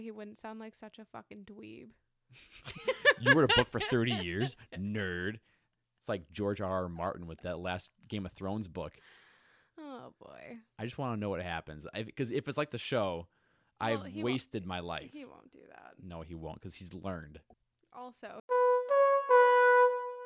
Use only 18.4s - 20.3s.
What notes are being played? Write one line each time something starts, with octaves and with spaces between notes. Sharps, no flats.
B4
C#5
B4